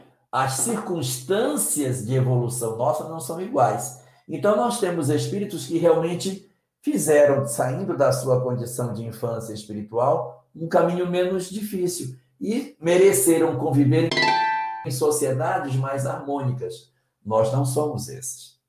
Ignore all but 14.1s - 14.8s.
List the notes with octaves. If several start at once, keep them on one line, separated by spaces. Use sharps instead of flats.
C6
B5
A5
G5